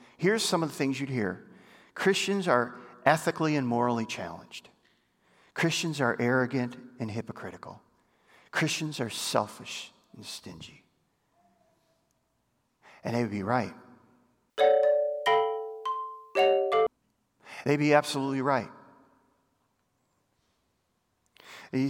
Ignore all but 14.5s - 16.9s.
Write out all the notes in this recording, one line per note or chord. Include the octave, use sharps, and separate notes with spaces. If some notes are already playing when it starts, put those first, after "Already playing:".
A4 C#5 D5 F#5
D5
A4 F5 G5 B5 A#6 G7
C6
G4 C#5 D#5 F#5 F7
A4 F5 D6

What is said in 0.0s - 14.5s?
here's some of the things you'd hear Christians are ethically and morally challenged, Christians are arrogant and hypocritical, Christians are selfish and stingy. And they would be right.